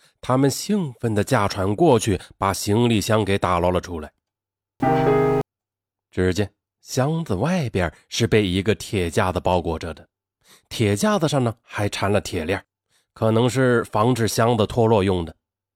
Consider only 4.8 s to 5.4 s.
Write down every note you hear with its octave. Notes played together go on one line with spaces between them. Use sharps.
C3 D#3 G4
G#4